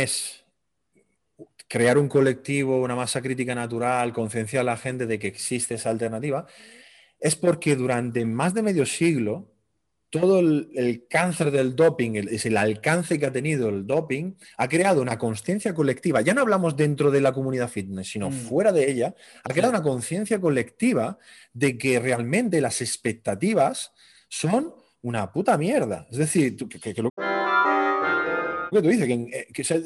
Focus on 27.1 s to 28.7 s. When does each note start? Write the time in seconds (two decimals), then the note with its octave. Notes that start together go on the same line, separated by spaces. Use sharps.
27.18 E3 G3 C4 E4 F4
27.44 F#4 B5 D6 E6 F6
27.65 D4 G4 C#5 D#5
28.02 F#2 D#3 F3 D#4 F4
28.24 D2 E3 F3 D#6